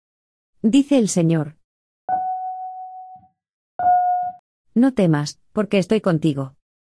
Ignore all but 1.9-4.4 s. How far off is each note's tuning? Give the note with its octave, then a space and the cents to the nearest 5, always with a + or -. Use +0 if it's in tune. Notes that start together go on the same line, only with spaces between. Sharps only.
F#5 +10
F#5 -45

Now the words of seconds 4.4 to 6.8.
no temas, porque estoy contigo.